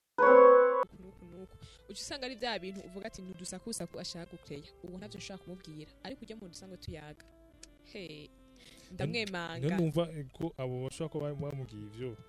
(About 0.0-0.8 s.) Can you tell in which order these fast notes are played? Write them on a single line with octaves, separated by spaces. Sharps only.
B4 C#5 C4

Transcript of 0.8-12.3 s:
Uku n'uku n'uku uca usanga ari bya bintu uvuga ati ntudusakusaku ashaka gukeya. Ubu ntabyo nshobora kumubwira. Ariko ujya mu dusanzwe tuyaga. He! Ndamwemanga. Niyo numva ko abo bashobora kuba bamubwiye ivyo